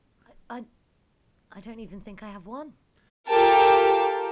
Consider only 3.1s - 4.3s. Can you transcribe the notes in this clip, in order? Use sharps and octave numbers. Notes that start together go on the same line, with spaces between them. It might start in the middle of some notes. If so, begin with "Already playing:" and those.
F4 G4 A4 A#4 G5 A5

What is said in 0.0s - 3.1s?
I, I, I don't even think I have one.